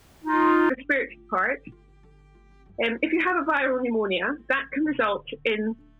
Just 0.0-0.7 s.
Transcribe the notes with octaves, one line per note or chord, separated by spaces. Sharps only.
D#4 F4